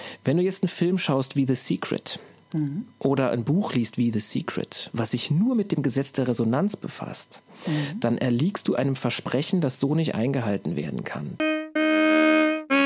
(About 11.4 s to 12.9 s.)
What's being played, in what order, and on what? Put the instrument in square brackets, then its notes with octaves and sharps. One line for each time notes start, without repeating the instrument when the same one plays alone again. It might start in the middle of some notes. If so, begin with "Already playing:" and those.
Already playing: [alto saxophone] D#4
D#4
C#4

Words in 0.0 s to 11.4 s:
Wenn du jetzt einen Film schaust wie The Secret, mhm. oder ein Buch liest wie The Secret, was sich nur mit dem Gesetz der Resonanz befasst, mhm. dann erliegst du einem Versprechen, das so nicht eingehalten werden kann.